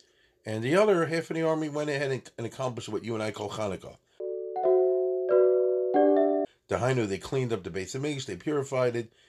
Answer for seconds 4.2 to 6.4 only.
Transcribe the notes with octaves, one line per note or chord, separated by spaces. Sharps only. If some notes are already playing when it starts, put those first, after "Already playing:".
Already playing: F#4 A4 D5
F#5
F#4 C5 E5
F#4 B4 D5
D4 G4 D5 F#5
E5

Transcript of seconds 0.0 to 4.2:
And the other half of the army went ahead and, and accomplished what you and I call Hanukkah.